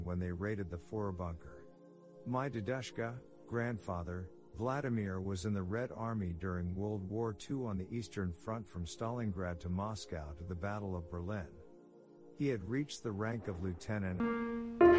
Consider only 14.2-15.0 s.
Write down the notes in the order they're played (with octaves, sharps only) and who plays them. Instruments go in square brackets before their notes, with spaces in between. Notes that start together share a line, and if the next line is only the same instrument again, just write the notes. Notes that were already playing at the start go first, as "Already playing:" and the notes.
Already playing: [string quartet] A#3
[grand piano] F4